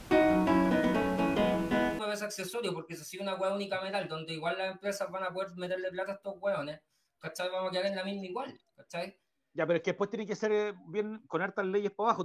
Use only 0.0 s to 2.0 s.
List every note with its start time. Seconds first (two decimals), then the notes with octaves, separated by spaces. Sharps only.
0.11 E3 D#4 F#4
0.30 F#2
0.47 F#2 C#4 E4
0.65 E3
0.71 B3 D#4
0.83 F#2 B3
0.94 A3 C#4
1.00 F#2
1.18 E3 A3 C#4
1.36 F#2 G#3 B3
1.54 E3
1.71 E3 G#3 B3